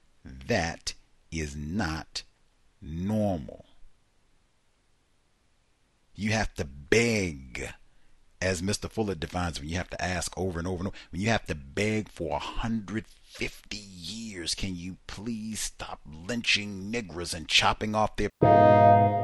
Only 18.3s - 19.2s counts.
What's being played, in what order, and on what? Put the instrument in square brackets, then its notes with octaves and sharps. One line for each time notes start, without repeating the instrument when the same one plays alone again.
[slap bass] G#2 B2 [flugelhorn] D#4 [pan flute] F5